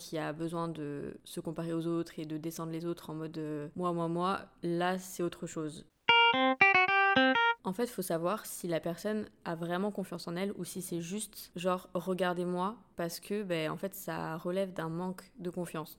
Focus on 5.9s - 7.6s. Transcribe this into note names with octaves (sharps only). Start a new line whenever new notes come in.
A#4
C4
G4
F#4
G4
C4
A#4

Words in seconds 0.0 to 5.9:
qui a besoin de se comparer aux autres et de descendre les autres en mode euh, moi, moi, moi, là, c'est autre chose.